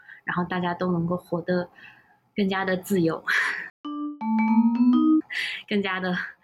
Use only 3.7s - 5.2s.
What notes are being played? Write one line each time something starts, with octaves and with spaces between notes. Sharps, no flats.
D4
A3
A3
A#3
B3
D#4